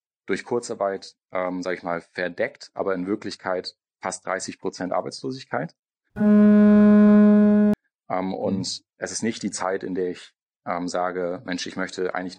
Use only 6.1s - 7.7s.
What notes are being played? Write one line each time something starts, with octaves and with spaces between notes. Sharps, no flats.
G#3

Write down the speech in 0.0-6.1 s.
durch Kurzarbeit, ähm, sage ich mal, verdeckt, aber in Wirklichkeit fast 30 Prozent Arbeitslosigkeit.